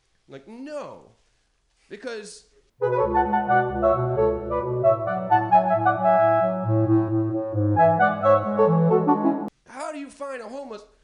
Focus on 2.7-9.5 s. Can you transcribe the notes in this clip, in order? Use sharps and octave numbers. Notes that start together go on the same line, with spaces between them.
B2 G#4 B4
B4
A4 C#5
C#2
F#5 A5
G#3
F#5 A5
B2 D5 F#5
C#2
C#5 E5
B2
C#2 A4 C#5
C#2
B4 D5
B2
A2 C#5 E5
F#3 D5 F#5
A2 F#5 A5
F#3 E5 G#5
E5 G#5
A2
D5 F#5
F#3
E5 G#5
A2
F#3
A2
A2
A2
A2
G#2
E3 E5 G#5
G#3 D5 F#5
G#2 C#5 E5
G#3
A4 C#5
E3
G#3 F#4 A4
D4 F#4
G#3
C#4 E4